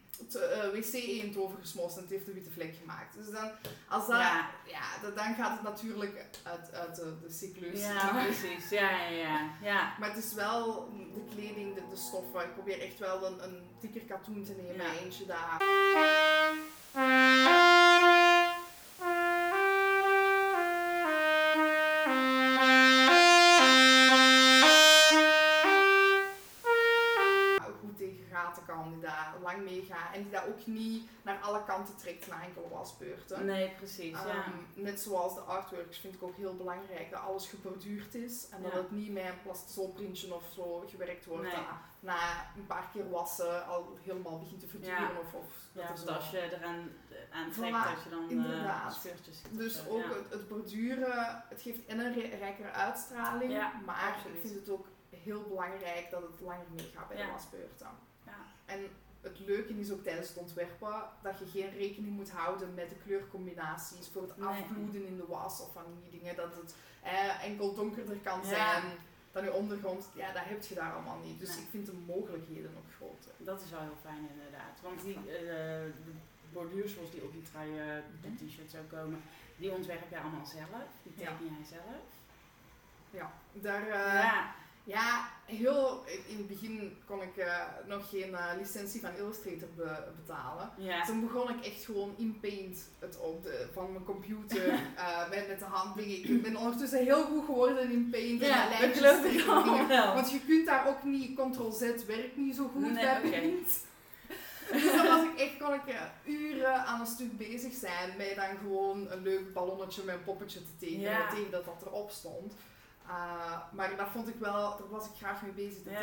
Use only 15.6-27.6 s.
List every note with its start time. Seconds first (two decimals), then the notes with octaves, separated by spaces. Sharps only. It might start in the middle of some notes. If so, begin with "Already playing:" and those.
Already playing: G4
15.95 D#4
16.97 C4
17.48 F4
17.99 F4
19.01 F4
19.52 G4
20.03 G4
20.54 F4
21.05 D#4
21.56 D#4
22.07 C4
22.58 C4
23.09 F4
23.60 C4
24.11 C4
24.63 D#4
25.13 D#4
25.65 G4
26.66 A#4
27.17 G4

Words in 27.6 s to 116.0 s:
goed tegen gaten kan, die daar lang meegaat. En die dat ook niet naar alle kanten trekt na enkele wasbeurten. Nee, precies. Ja. Ehm, net zoals de artworks vind ik ook heel belangrijk dat alles geborduurd is en dat het niet met een plastisolprintje of zo gewerkt wordt. Nee. Dat na een paar keer wassen al helemaal begint te verduren Ja. of, of dat Ja, dus als je eraan aan trekt, Voilà, dat je dan inderdaad. uh, Dus ook Ja. het, het borduren, het geeft en een re- rijkere uitstraling, maar absoluut. ik vind het ook heel belangrijk dat het langer meegaat bij de wasbeurten. Ja. En het leuke is ook tijdens het ontwerpen dat je geen rekening moet houden met de kleurcombinaties voor het Nee. afbloeden in de was of van die dingen. Dat het eh, enkel donkerder kan zijn dan je ondergrond. Ja, dat heb je daar allemaal niet. Dus Nee. ik vind de mogelijkheden nog groter. Dat is wel heel fijn inderdaad. Want die eh, de borduursels die op die trui, eh, de t-shirt zou komen, die ontwerp jij allemaal zelf. Die teken jij zelf. Ja, daar, eh, ja. Ja, heel, in het begin kon ik eh, nog geen eh, licentie van Illustrator be- betalen. Ja. Toen begon ik echt gewoon in Paint het op de, van mijn computer eh, met, met de hand. Ik ben ondertussen heel goed geworden in Paint en Ja, dat lijntjes en dingen. wel. Want je kunt daar ook niet, Ctrl-Z werkt niet zo goed Nee, bij. Paint. Dus dan was ik echt, kon ik uren aan een stuk bezig zijn met dan gewoon een leuk ballonnetje met een poppetje te tekenen Ja. tegen dat dat erop stond. Uh, maar dat vond ik wel, daar was ik graag mee bezig, dat Ja.